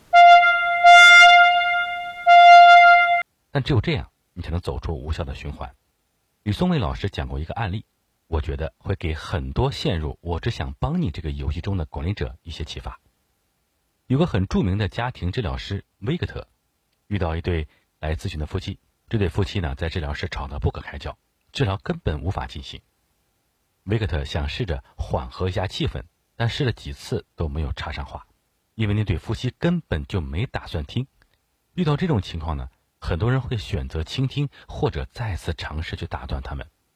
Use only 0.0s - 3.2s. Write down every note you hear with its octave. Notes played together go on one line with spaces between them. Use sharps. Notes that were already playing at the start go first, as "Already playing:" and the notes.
F5
F5
F5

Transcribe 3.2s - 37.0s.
但只有这样，你才能走出无效的循环。吕松伟老师讲过一个案例。我觉得会给很多陷入“我只想帮你”这个游戏中的管理者一些启发。有个很著名的家庭治疗师维克特，遇到一对来咨询的夫妻，这对夫妻呢在治疗室吵得不可开交，治疗根本无法进行。维克特想试着缓和一下气氛，但试了几次都没有插上话。因为那对夫妻根本就没打算听。遇到这种情况呢，很多人会选择倾听，或者再次尝试去打断他们。